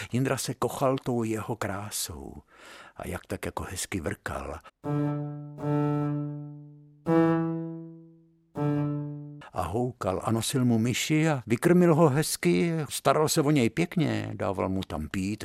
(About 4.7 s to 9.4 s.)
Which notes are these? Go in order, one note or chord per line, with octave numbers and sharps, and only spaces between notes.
D3
D3
E3
D3